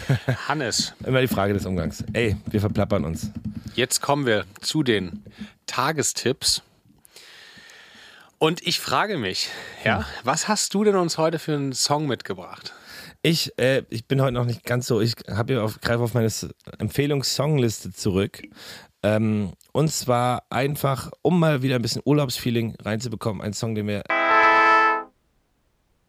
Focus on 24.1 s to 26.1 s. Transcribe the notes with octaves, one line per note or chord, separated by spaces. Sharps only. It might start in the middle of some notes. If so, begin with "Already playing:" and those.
Already playing: G#3 C4 E4
A4